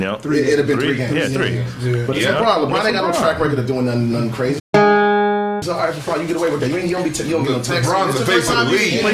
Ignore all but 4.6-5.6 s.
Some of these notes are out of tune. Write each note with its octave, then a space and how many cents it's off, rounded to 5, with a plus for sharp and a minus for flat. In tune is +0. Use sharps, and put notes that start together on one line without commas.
G#3 -15